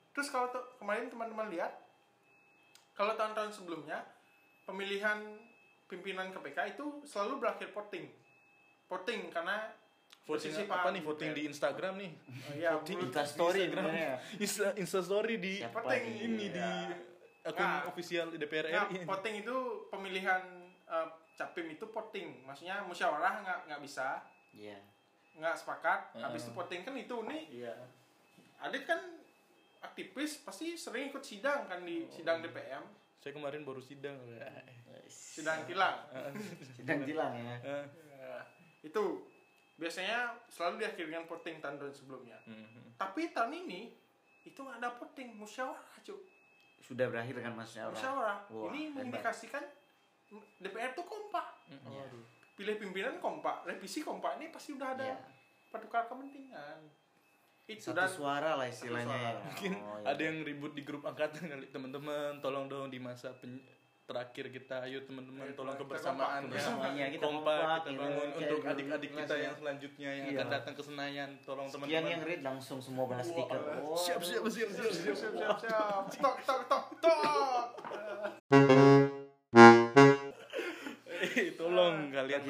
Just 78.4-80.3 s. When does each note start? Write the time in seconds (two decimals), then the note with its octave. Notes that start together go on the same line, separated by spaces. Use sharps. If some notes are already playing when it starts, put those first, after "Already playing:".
78.52 C#3
78.68 C3
78.72 C#3
79.55 A#2
79.96 C#3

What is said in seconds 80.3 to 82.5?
Eh, tolong kalian Oke.